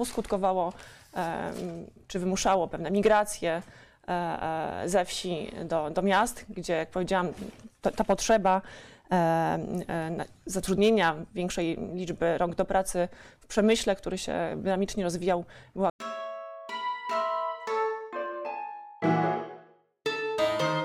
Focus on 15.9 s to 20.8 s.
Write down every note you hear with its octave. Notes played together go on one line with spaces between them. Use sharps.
C#5 E5
A#4 B5
A#4 E5 C6
A4 C#5
F4 C5 D5
G#5 A5
A#2 E3 E4 F#4 E5 F5
G#4 C#5
A4
A2 D#4
D#3 C5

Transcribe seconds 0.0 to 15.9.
skutkowało e, czy wymuszało pewne migracje ze wsi do, do miast, gdzie, jak powiedziałam, ta, ta potrzeba zatrudnienia większej liczby rąk do pracy w przemyśle, który się dynamicznie rozwijał, była